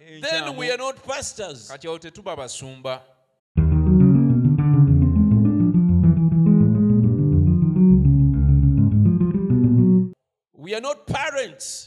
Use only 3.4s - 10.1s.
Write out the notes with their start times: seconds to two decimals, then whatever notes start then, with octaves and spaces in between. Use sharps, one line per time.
3.57 D#2
3.72 D#3
3.86 F#3
4.00 C#3
4.15 A#3
4.30 B2
4.44 D3
4.58 D3
4.73 C#3
4.87 E2
5.02 C4
5.15 G#3
5.31 A2
5.45 D4
5.60 F3
5.74 F3
5.89 F2
6.03 E3
6.17 E3
6.32 E3
6.46 G#3
6.60 A2
6.75 G#3
6.89 A#2
7.03 G2
7.18 D3
7.32 F2
7.47 F3
7.62 D#3
7.76 F#3
7.90 C#2
8.05 C#3
8.19 C#2
8.33 C#2
8.48 C#3
8.63 C#3
8.77 G#2
8.91 G#2
9.05 F3
9.20 F3
9.34 G3
9.50 B2
9.64 A#2
9.78 F#3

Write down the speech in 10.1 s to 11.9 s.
We are not parents.